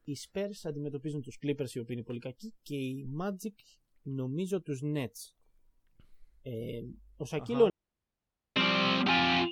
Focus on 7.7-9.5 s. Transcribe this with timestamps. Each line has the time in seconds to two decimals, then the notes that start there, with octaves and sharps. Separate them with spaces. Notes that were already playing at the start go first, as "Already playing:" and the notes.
8.56 F3 G3 C4 D5
9.07 F2 C4 F4 G4 G#5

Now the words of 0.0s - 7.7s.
Οι Spurs αντιμετωπίζουν τους Clippers οι οποίοι είναι πολύ κακοί και οι Magic νομίζω τους Nets. Ε, ο Shaquille Αχα.